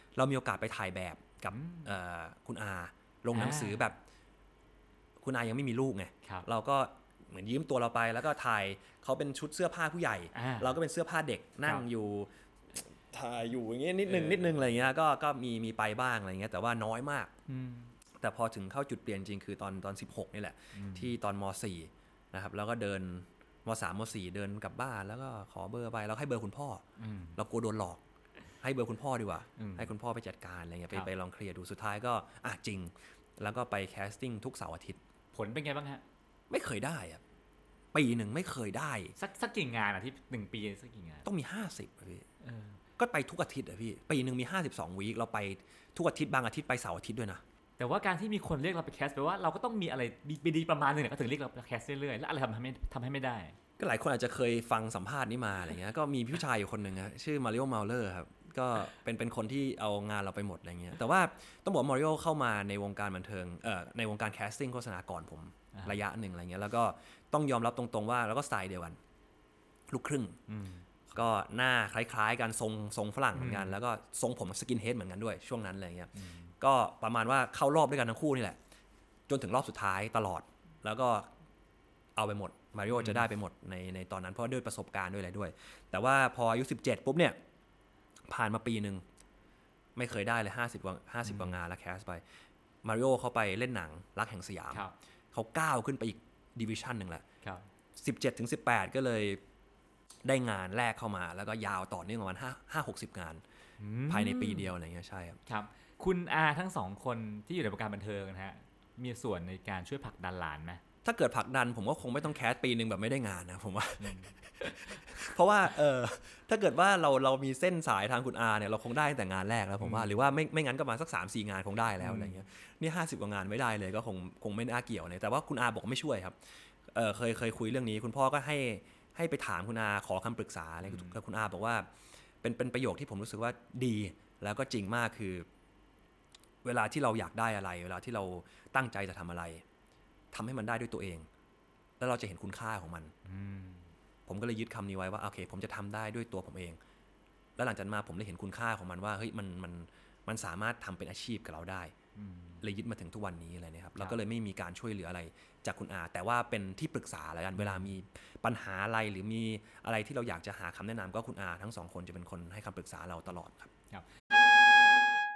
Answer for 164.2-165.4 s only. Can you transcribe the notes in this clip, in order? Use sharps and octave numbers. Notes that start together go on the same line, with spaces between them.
G#5